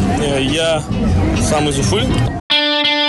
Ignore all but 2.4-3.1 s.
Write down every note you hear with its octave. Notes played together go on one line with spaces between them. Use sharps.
D4
D4